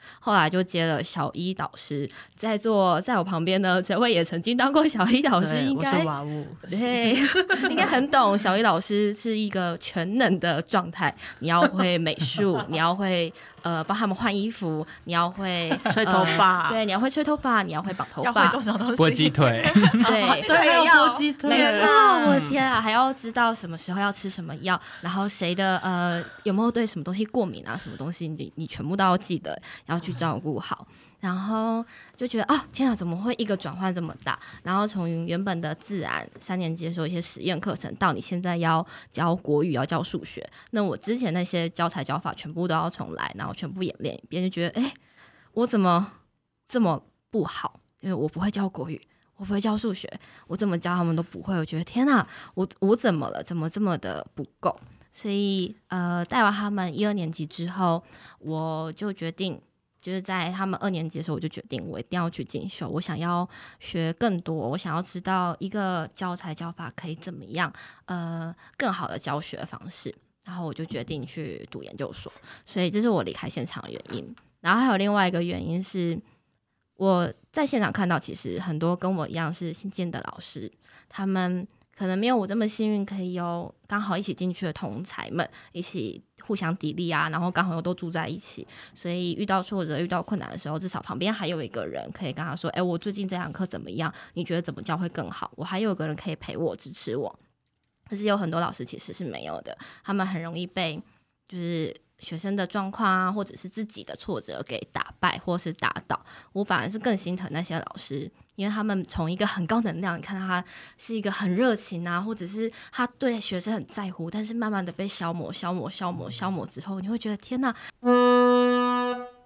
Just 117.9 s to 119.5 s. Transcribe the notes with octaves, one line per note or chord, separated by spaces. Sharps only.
B3